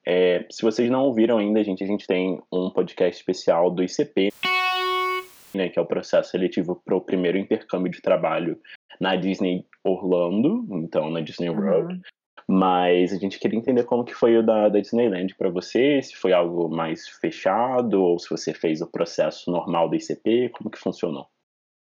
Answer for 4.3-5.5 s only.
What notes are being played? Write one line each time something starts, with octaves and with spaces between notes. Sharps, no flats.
F#4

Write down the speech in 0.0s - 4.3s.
É, se vocês não ouviram ainda, gente, a gente tem um podcast especial do ICP,